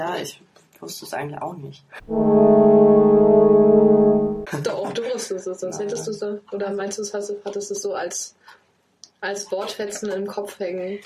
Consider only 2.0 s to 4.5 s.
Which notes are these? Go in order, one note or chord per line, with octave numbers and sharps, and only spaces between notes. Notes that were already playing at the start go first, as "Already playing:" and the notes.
D#3 G#3 A3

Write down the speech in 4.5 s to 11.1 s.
Doch, du wusstest es, sonst Nein. hättest du es, so- oder meinst du, es hast, hattest du es so als, als Wortfetzen im Kopf hängen?